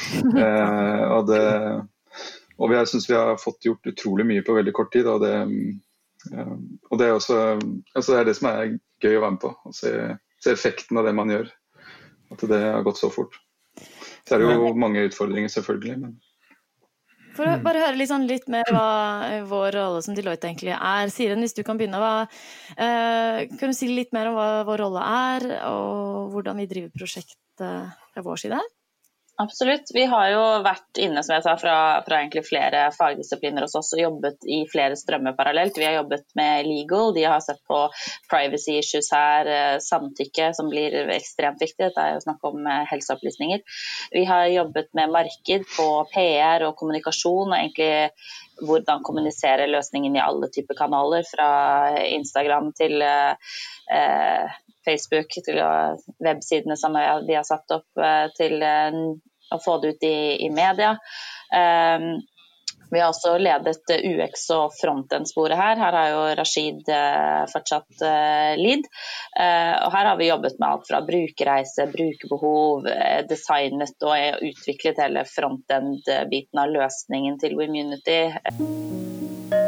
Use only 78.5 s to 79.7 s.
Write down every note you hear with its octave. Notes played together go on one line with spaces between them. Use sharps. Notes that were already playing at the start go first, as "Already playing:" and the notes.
Already playing: A#2
D#4
F#3
D#4
F#3 D#5